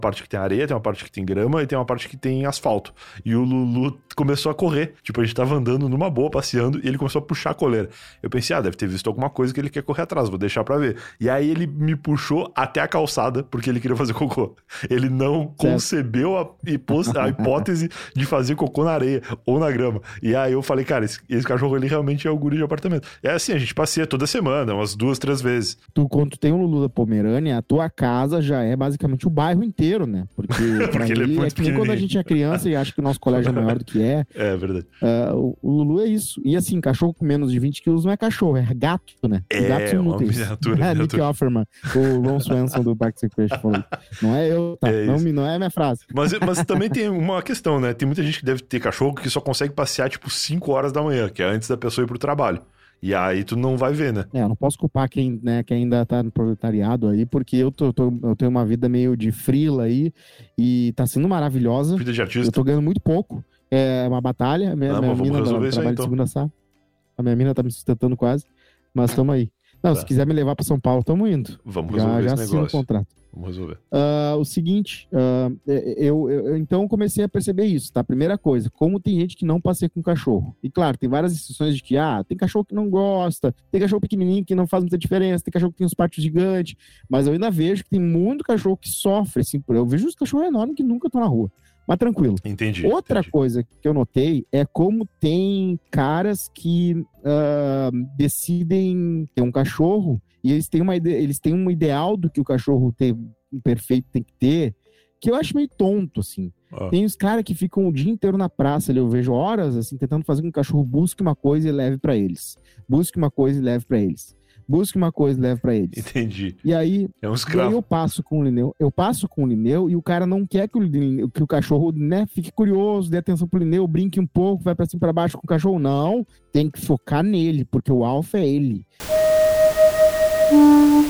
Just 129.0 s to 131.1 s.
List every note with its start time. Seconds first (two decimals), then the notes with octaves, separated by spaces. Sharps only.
129.09 D#5
130.50 D4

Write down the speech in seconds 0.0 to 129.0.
parte que tem areia, tem uma parte que tem grama e tem uma parte que tem asfalto. E o Lulu começou a correr. Tipo, a gente tava andando numa boa, passeando, e ele começou a puxar a coleira. Eu pensei, ah, deve ter visto alguma coisa que ele quer correr atrás, vou deixar pra ver. E aí ele me puxou até a calçada, porque ele queria fazer cocô. Ele não certo. concebeu a, a, hipótese de fazer cocô na areia ou na grama. E aí eu falei, cara, esse, esse cachorro ali realmente é o guri de apartamento. É assim, a gente passeia toda semana, umas duas, três vezes. Tu, quando tu tem um Lulu da Pomerânia, a tua casa já é basicamente o bairro inteiro, né? Porque, porque ele, ele é, é que quando a gente é criança e acha que o nosso colégio é maior do que é. É verdade. Uh, o Lulu é isso. E assim, cachorro com menos de 20 quilos não é cachorro, é gato, né? É, gato uma miniatura. É, Nick Offerman, o Ron Swanson do Park Sequestration falou. Não é eu, tá? É não, não é minha frase. Mas, mas também tem uma questão, né? Tem muita gente que deve ter cachorro que só consegue passear, tipo, 5 horas da manhã, que é antes da pessoa ir pro trabalho. E aí tu não vai ver, né? É, eu não posso culpar quem, né, quem ainda tá no proletariado aí, porque eu, tô, tô, eu tenho uma vida meio de frila aí e tá sendo maravilhosa. Vida de artista. Eu tô ganhando muito pouco. É uma batalha. Minha, não, minha mina trabalha aí, então. segunda a A minha mina tá me sustentando quase, mas tamo aí. Não, tá. se quiser me levar para São Paulo, tamo indo. Vamos resolver já, já esse negócio. o contrato. Vamos resolver. Uh, o seguinte, uh, eu, eu, então comecei a perceber isso, tá? Primeira coisa, como tem gente que não passeia com cachorro. E claro, tem várias instruções de que, ah, tem cachorro que não gosta, tem cachorro pequenininho que não faz muita diferença, tem cachorro que tem os pátios gigantes, mas eu ainda vejo que tem muito cachorro que sofre, assim, eu vejo os cachorros enormes que nunca estão na rua. Mas tranquilo. Entendi. Outra entendi. coisa que eu notei é como tem caras que uh, decidem ter um cachorro e eles têm, uma, eles têm um ideal do que o cachorro tem, perfeito tem que ter, que eu acho meio tonto, assim. Ah. Tem os caras que ficam o dia inteiro na praça, eu vejo horas, assim, tentando fazer com que o cachorro busque uma coisa e leve para eles. Busque uma coisa e leve para eles busque uma coisa e leve para eles. Entendi. E aí, é um escravo. eu passo com o Lineu, eu passo com o Lineu e o cara não quer que o, Lineu, que o cachorro, né, fique curioso, dê atenção pro Lineu, brinque um pouco, vai para cima para baixo com o cachorro. Não, tem que focar nele, porque o alfa é ele.